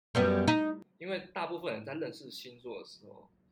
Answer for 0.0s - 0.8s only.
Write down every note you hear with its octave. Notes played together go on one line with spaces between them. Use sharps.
F#2 G3 B3
D#4